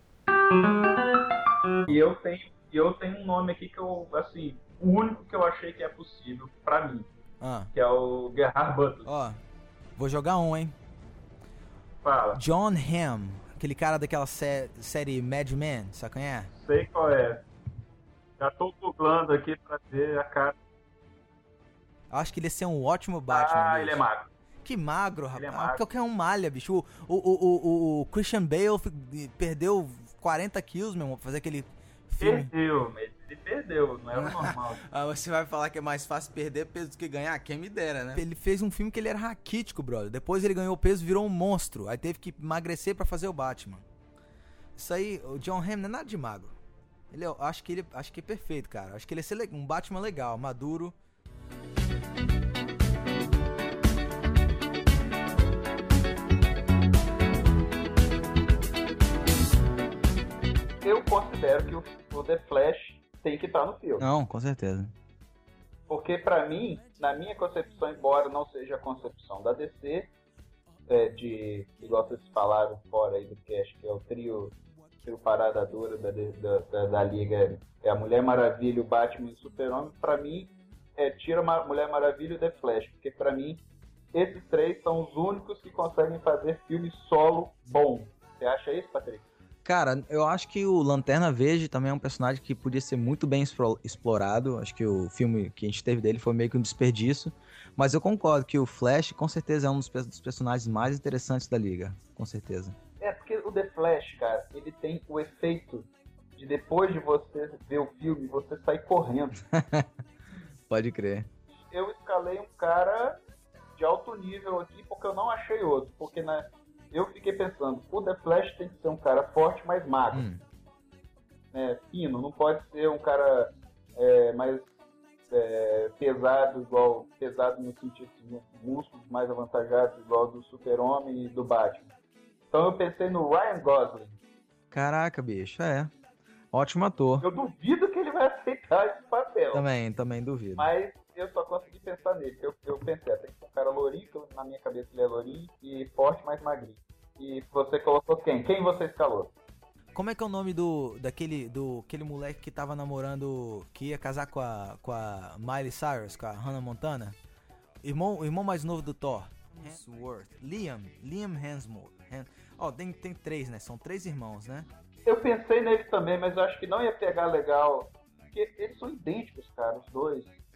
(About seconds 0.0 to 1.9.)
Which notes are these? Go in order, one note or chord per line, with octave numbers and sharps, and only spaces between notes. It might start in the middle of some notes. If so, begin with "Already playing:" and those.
G4
F#3
G#3
G4
B3
E6
F5
D6
F#3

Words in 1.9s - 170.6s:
E eu tenho, eu tenho um nome aqui que eu, assim, o único que eu achei que é possível pra mim, Ah, que é o Gerhard Butler. ó. Vou jogar um, hein? Fala, John Hamm, aquele cara daquela sé- série Mad Men, sabe quem é? sei qual é. Já tô googlando aqui pra ver a cara. Eu acho que ele ia ser um ótimo Batman. ah, bicho. ele é magro. Que magro, é rapaz. magro. Qualquer um malha, bicho. O, o, o, o, o Christian Bale perdeu 40 quilos, meu irmão, pra fazer aquele filme. Perdeu, ele perdeu, não era o normal. Ah, você vai falar que é mais fácil perder peso do que ganhar? Quem me dera, né? Ele fez um filme que ele era raquítico, brother. Depois ele ganhou peso e virou um monstro. Aí teve que emagrecer pra fazer o Batman. Isso aí, o John Hamm não é nada de magro. Ele, eu acho que ele acho que é perfeito, cara. Acho que ele ia ser le- um Batman legal, maduro. Eu considero que o, o The Flash tem que estar no filme. Não, com certeza. Porque pra mim, na minha concepção, embora não seja a concepção da DC, é, de igual vocês falaram fora aí do cast, que é o trio, trio parada dura da, da, da, da Liga, é a Mulher Maravilha, o Batman e o Super-Homem, pra mim, é, tira a Mulher Maravilha e o The Flash, porque pra mim, esses três são os únicos que conseguem fazer filme solo bom. Você acha isso, Patrick? Cara, eu acho que o Lanterna Verde também é um personagem que podia ser muito bem explo- explorado. Acho que o filme que a gente teve dele foi meio que um desperdício. Mas eu concordo que o Flash com certeza é um dos, pe- dos personagens mais interessantes da liga. Com certeza. É, porque o The Flash, cara, ele tem o efeito de depois de você ver o filme, você sair correndo. Pode crer. Eu escalei um cara de alto nível aqui porque eu não achei outro. Porque na, eu fiquei pensando, o The Flash tem que ser um cara forte, mas magro, Hum. né, fino. Não pode ser um cara é, mais é, pesado, igual pesado no sentido de músculos mais avantajados, igual do Super-Homem e do Batman. Então eu pensei no Ryan Gosling. Caraca, bicho, é. Ótimo ator. Eu duvido que ele vai aceitar esse papel. Também, também duvido. Mas eu só consegui pensar nele. Eu, eu pensei, ah, tem que ser um cara lourinho, que na minha cabeça ele é lourinho, e forte, mas magrinho. E você colocou quem? Quem você escalou? Como é que é o nome do daquele do aquele moleque que tava namorando que ia casar com a com a Miley Cyrus, com a Hannah Montana? Irmão, o irmão mais novo do Thor. Hemsworth. Liam, Liam Hemsworth. Hem- Ó, tem tem três, né? São três irmãos, né? Eu pensei nele também, mas eu acho que não ia pegar legal. Porque eles são idênticos, cara, os dois.